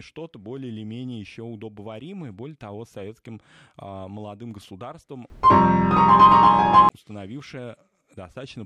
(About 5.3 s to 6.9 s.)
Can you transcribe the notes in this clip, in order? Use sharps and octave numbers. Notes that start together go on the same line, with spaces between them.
C6
F2 C3 G3 A#5 C#6
D#6
A#5 C#6
G#5 C6
C6 D#6
A#5 C#6
G#5 C6
G#5
G#5 C6